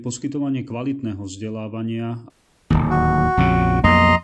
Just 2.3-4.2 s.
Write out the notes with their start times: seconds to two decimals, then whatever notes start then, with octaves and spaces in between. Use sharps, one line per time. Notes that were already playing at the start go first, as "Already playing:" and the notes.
2.70 D1 G#1 D#2
2.90 F#4
3.37 A#1 F2 C#3
3.84 B1 F2 A#3 D#5 A#5 C6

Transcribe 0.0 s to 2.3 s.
poskytovanie kvalitného vzdelávania